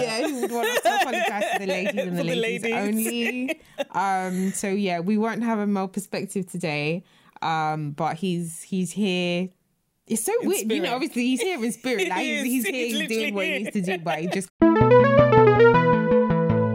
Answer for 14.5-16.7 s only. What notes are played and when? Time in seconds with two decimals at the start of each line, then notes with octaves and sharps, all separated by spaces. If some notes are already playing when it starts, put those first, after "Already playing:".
14.62 A3 E4
14.76 B2 A4
14.91 B4
14.99 A3 C#5
15.18 B2 D5
15.32 B2 A4
15.47 G#4
15.55 B2 A#4
15.74 E3 B4
15.93 A3
16.11 A3
16.30 E3
16.49 A2